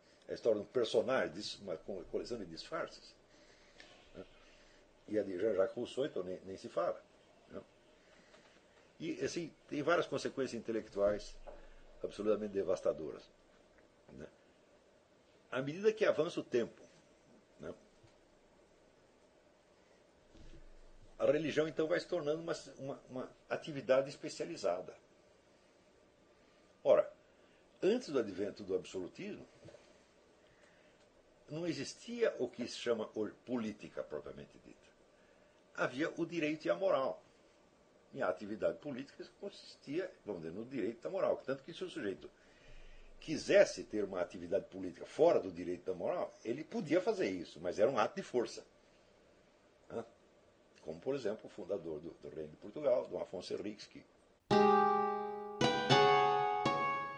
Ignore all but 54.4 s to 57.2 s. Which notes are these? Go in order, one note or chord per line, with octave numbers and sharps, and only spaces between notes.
G#3 G4
B4 G5
G#4 C#5 F#5 A5
C#5